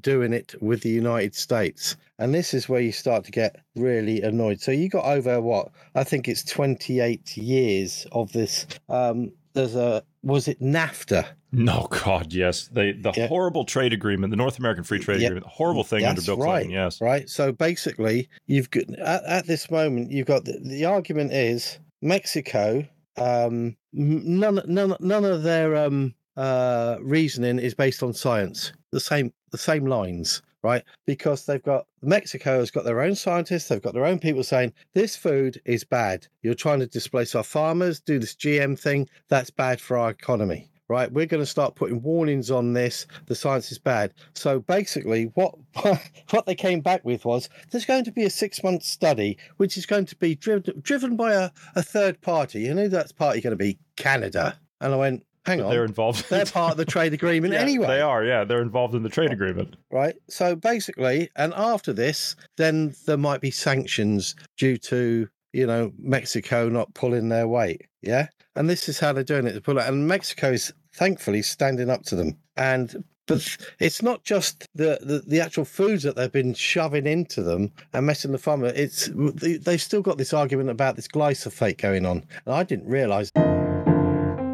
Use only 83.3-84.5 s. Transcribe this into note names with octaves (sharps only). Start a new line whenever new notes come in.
F#1 F2 D3 D#5
F#1 F2 D3
C4